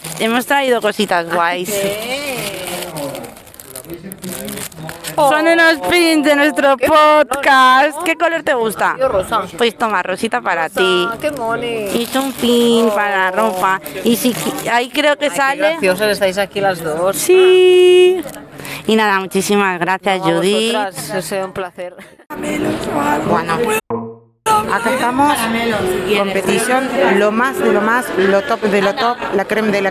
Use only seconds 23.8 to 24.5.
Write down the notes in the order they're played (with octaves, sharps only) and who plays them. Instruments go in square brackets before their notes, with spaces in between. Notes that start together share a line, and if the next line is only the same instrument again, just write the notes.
[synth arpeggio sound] A#2